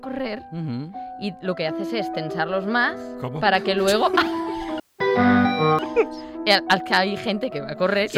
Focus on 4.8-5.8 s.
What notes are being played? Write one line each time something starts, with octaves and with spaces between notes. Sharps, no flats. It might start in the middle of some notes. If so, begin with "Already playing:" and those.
G4 B4
G2 B3
G5
D#3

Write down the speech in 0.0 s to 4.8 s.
correr y lo que haces es tensarlos más ¿Cómo? para que luego...